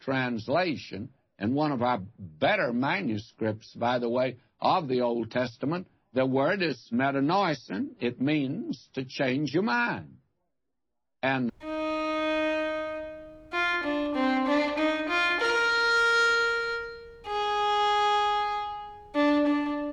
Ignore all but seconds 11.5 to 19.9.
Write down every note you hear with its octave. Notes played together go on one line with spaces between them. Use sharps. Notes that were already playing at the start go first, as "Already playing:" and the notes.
D#4
F4
D4
C4
D4
D#4
F4
A#4
G#4
D4
D4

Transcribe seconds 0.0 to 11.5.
translation, and one of our better manuscripts, by the way, of the Old Testament, the word is metanoisen. It means to change your mind. And